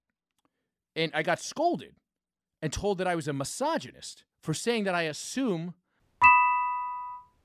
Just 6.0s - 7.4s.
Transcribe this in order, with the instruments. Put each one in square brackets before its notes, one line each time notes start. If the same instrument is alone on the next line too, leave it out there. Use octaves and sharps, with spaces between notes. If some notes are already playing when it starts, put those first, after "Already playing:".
[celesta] B5 C#6 D#6 B6 E7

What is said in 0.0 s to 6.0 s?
and I got scolded and told that I was a misogynist for saying that I assume